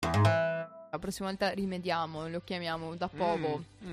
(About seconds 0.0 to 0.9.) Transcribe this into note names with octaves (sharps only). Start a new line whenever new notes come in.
E2
G#2
E3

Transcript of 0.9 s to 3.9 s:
La prossima volta rimediamo, lo chiamiamo da poco. Mm, mm.